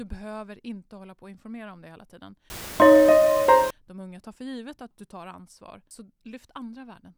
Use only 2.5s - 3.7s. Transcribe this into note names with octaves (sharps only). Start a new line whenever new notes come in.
D#4 C#5 C6
D#5
C5 A#5